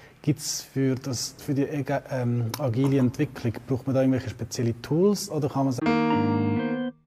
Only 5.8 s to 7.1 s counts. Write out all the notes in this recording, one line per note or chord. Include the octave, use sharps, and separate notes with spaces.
D#3 A#3
G#2 D4 A#5
B3 C5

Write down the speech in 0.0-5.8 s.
gibt es für, für die ähm, agile Entwicklung, braucht man da irgendwelche speziellen Tools oder kann man es